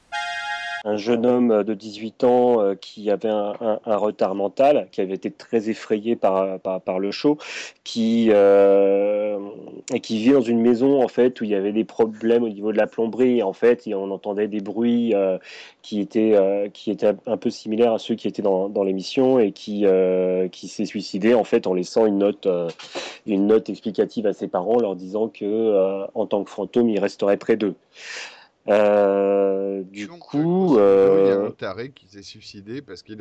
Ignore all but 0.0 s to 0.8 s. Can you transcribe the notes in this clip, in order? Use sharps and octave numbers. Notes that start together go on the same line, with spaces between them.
F5 G#5 G6 G#6 A#6